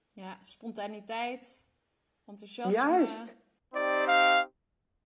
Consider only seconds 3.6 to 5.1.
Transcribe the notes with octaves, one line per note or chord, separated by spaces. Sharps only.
C4 D#4 G4 D5
F5